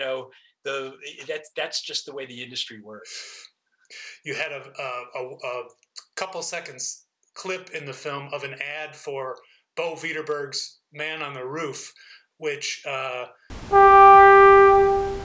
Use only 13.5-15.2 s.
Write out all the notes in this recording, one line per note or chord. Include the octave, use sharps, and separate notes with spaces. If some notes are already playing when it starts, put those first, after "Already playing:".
G4